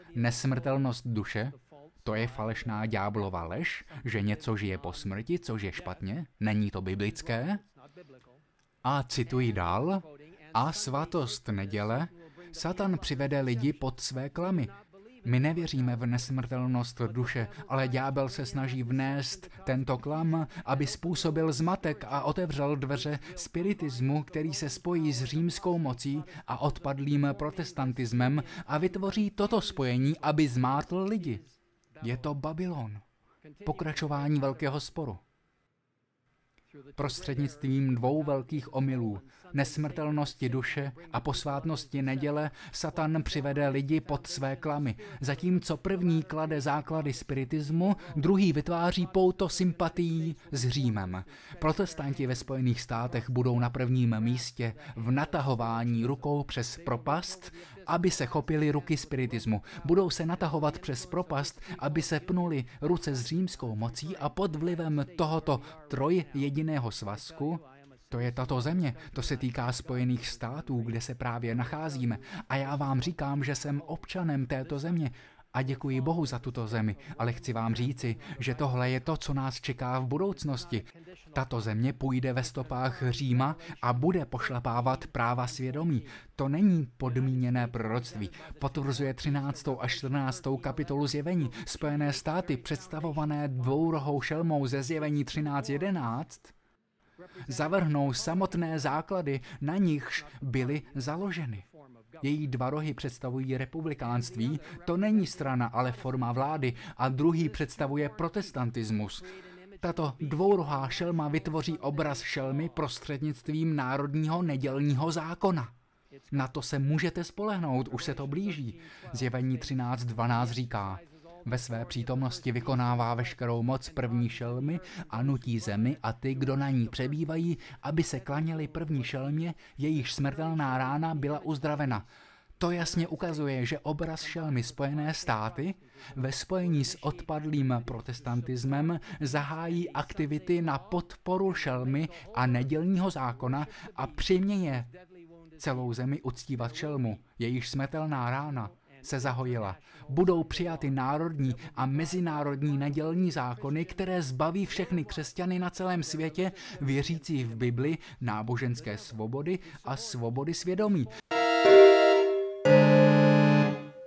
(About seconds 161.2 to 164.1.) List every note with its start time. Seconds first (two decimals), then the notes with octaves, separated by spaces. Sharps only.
161.31 E4 A#4 F5
161.65 G4 D#5
162.65 D3 G#3 C5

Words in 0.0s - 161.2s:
Nesmrtelnost duše, to je falešná ďáblova lež, že něco žije po smrti, což je špatně, není to biblické. A cituji dál, a svatost neděle, Satan přivede lidi pod své klamy. My nevěříme v nesmrtelnost duše, ale ďábel se snaží vnést tento klam, aby způsobil zmatek a otevřel dveře spiritismu, který se spojí s římskou mocí a odpadlým protestantismem a vytvoří toto spojení, aby zmátl lidi. Je to Babylon. Pokračování velkého sporu prostřednictvím dvou velkých omylů, nesmrtelnosti duše a posvátnosti neděle, Satan přivede lidi pod své klamy. Zatímco první klade základy spiritismu, druhý vytváří pouto sympatií s Římem. Protestanti ve Spojených státech budou na prvním místě v natahování rukou přes propast, aby se chopili ruky spiritismu. Budou se natahovat přes propast, aby se pnuli ruce s římskou mocí a pod vlivem tohoto troj jediného svazku to je tato země, to se týká Spojených států, kde se právě nacházíme. A já vám říkám, že jsem občanem této země a děkuji Bohu za tuto zemi, ale chci vám říci, že tohle je to, co nás čeká v budoucnosti. Tato země půjde ve stopách Říma a bude pošlapávat práva svědomí. To není podmíněné proroctví. Potvrzuje 13. a 14. kapitolu zjevení. Spojené státy, představované dvourohou šelmou ze zjevení 13.11, zavrhnou samotné základy, na nichž byly založeny. Její dva rohy představují republikánství, to není strana, ale forma vlády, a druhý představuje protestantismus. Tato dvourohá šelma vytvoří obraz šelmy prostřednictvím národního nedělního zákona. Na to se můžete spolehnout, už se to blíží. Zjevení 13.12 říká, ve své přítomnosti vykonává veškerou moc první šelmy a nutí zemi a ty, kdo na ní přebývají, aby se klaněli první šelmě, jejíž smrtelná rána byla uzdravena. To jasně ukazuje, že obraz šelmy Spojené státy ve spojení s odpadlým protestantismem zahájí aktivity na podporu šelmy a nedělního zákona a přiměje celou zemi uctívat šelmu, jejíž smrtelná rána se zahojila. Budou přijaty národní a mezinárodní nedělní zákony, které zbaví všechny křesťany na celém světě, věřící v Bibli, náboženské svobody a svobody svědomí.